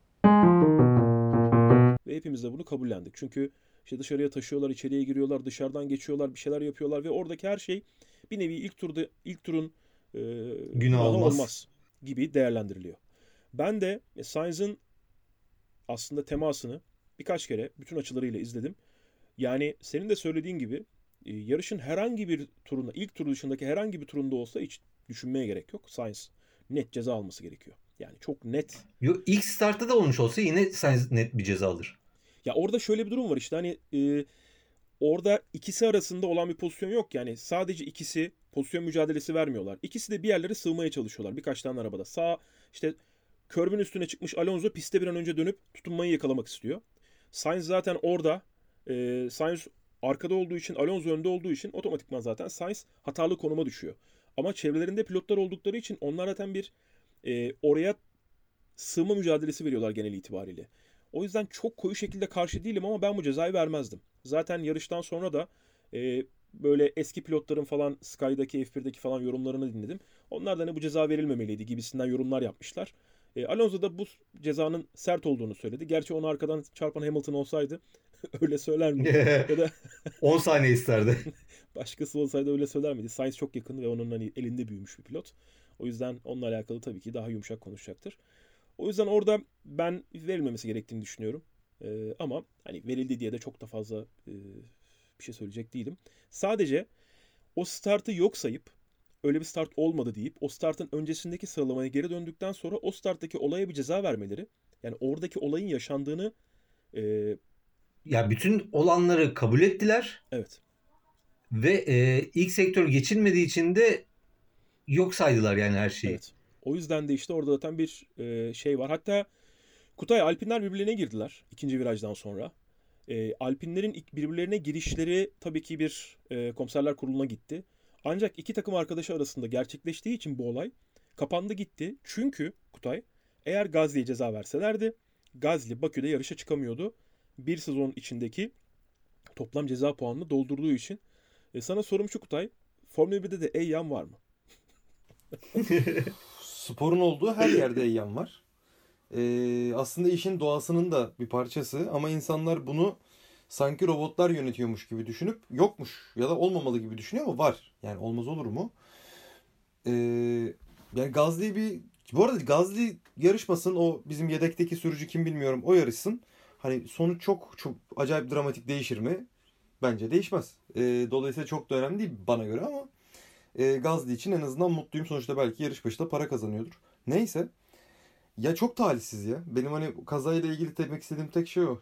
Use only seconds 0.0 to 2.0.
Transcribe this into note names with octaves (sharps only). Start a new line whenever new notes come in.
G#3
F3
D#3
B2
A#2
A#2
A#2
B2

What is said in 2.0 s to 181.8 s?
Ve hepimiz de bunu kabullendik. Çünkü işte dışarıya taşıyorlar, içeriye giriyorlar, dışarıdan geçiyorlar, bir şeyler yapıyorlar ve oradaki her şey bir nevi ilk turda ilk turun e, Günah olmaz. olmaz gibi değerlendiriliyor. Ben de e, Sainz'ın aslında temasını birkaç kere bütün açılarıyla izledim. Yani senin de söylediğin gibi e, yarışın herhangi bir turunda, ilk tur dışındaki herhangi bir turunda olsa hiç düşünmeye gerek yok. Sainz net ceza alması gerekiyor. Yani çok net. Yo, ilk startta da olmuş olsa yine Sainz net bir ceza alır. Ya orada şöyle bir durum var işte hani e, orada ikisi arasında olan bir pozisyon yok yani sadece ikisi pozisyon mücadelesi vermiyorlar. İkisi de bir yerlere sığmaya çalışıyorlar birkaç tane arabada. Sağ işte körbün üstüne çıkmış Alonso piste bir an önce dönüp tutunmayı yakalamak istiyor. Sainz zaten orada e, Sainz arkada olduğu için Alonso önde olduğu için otomatikman zaten Sainz hatalı konuma düşüyor. Ama çevrelerinde pilotlar oldukları için onlar zaten bir e, oraya sığma mücadelesi veriyorlar genel itibariyle. O yüzden çok koyu şekilde karşı değilim ama ben bu cezayı vermezdim. Zaten yarıştan sonra da e, böyle eski pilotların falan Sky'daki F1'deki falan yorumlarını dinledim. Onlar da hani bu ceza verilmemeliydi gibisinden yorumlar yapmışlar. E, Alonso da bu cezanın sert olduğunu söyledi. Gerçi onu arkadan çarpan Hamilton olsaydı öyle söyler miydi? ya da 10 saniye isterdi. başkası olsaydı öyle söyler miydi? Sainz çok yakın ve onun hani elinde büyümüş bir pilot. O yüzden onunla alakalı tabii ki daha yumuşak konuşacaktır. O yüzden orada ben verilmemesi gerektiğini düşünüyorum. Ee, ama hani verildi diye de çok da fazla e, bir şey söyleyecek değilim. Sadece o startı yok sayıp öyle bir start olmadı deyip o startın öncesindeki sıralamaya geri döndükten sonra o starttaki olaya bir ceza vermeleri yani oradaki olayın yaşandığını e, ya bütün olanları kabul ettiler evet ve e, ilk sektör geçilmediği için de yok saydılar yani her şeyi. evet. O yüzden de işte orada zaten bir e, şey var. Hatta Kutay Alpinler birbirlerine girdiler ikinci virajdan sonra. E, Alpinlerin ilk birbirlerine girişleri tabii ki bir e, komiserler kuruluna gitti. Ancak iki takım arkadaşı arasında gerçekleştiği için bu olay kapandı gitti. Çünkü Kutay eğer Gazli'ye ceza verselerdi Gazli Bakü'de yarışa çıkamıyordu. Bir sezon içindeki toplam ceza puanını doldurduğu için. E, sana sorum şu Kutay. Formula 1'de de Eyyam var mı? Sporun olduğu her yerde eyyam var. Ee, aslında işin doğasının da bir parçası ama insanlar bunu sanki robotlar yönetiyormuş gibi düşünüp yokmuş ya da olmamalı gibi düşünüyor ama var. Yani olmaz olur mu? Ee, yani Gazli bir bu arada Gazli yarışmasın o bizim yedekteki sürücü kim bilmiyorum o yarışsın. Hani sonuç çok çok acayip dramatik değişir mi? Bence değişmez. E, dolayısıyla çok da önemli değil bana göre ama e, Gazli için en azından mutluyum. Sonuçta belki yarış başında para kazanıyordur. Neyse. Ya çok talihsiz ya. Benim hani kazayla ilgili demek istediğim tek şey o.